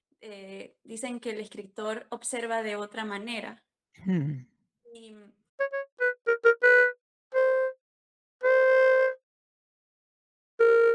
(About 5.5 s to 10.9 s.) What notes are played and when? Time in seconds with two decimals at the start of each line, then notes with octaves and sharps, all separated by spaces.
5.60 C#5
5.73 C#5
6.00 B4
6.27 A#4
6.45 A#4
6.63 B4
7.34 C5
8.44 C5
10.60 A#4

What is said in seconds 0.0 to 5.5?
eh, dicen que el escritor observa de otra manera. Hmm. Y,